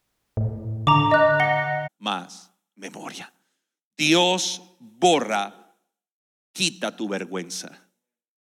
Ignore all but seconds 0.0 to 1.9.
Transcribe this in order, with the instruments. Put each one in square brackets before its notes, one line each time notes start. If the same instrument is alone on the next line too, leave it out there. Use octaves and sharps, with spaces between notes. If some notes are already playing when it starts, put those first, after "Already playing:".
[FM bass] A2
[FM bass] D3 [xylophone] A#5 D6
[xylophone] D#5 F#6
F#5 A#6 G7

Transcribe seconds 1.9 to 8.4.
más memoria. Dios borra, quita tu vergüenza.